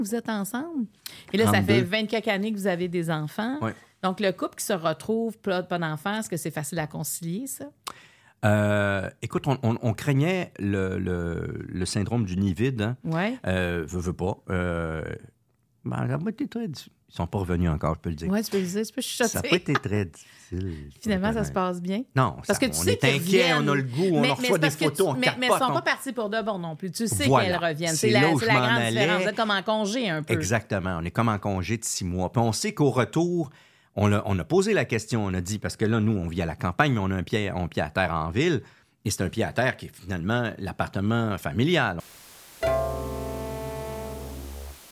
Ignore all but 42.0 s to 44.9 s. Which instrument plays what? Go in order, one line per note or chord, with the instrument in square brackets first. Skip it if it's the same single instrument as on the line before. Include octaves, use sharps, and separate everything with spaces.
[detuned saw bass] C#2 [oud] C3 F5 [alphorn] A3 [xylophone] E5